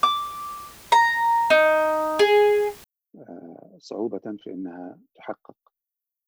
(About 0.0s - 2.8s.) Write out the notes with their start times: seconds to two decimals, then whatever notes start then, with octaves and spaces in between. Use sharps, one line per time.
0.03 D6
0.92 A#5
1.50 D#4
2.19 G#4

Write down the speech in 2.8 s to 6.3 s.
آه، صعوبة في أنها تحقق.